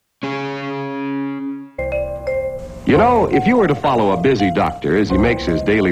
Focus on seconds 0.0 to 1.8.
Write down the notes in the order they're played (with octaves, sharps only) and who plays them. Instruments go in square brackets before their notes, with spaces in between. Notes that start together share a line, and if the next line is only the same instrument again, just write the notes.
[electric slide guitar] C#4 G#4